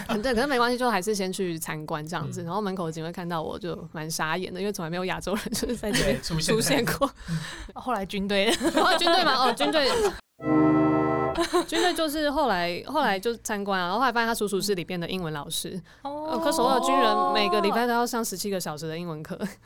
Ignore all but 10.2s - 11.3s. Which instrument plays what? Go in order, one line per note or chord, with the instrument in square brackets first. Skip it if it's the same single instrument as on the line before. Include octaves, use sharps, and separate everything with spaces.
[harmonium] D#2 C3 D#3 C4 E5